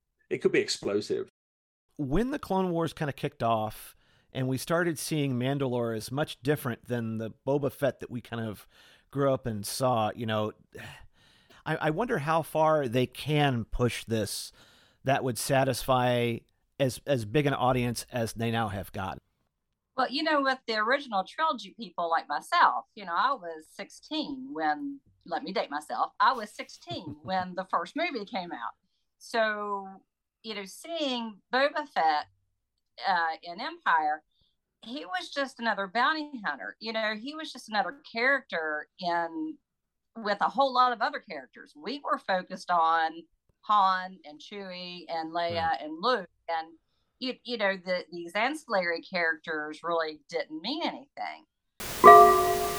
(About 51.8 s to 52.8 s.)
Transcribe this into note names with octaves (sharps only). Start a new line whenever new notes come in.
F#4 G#4 F5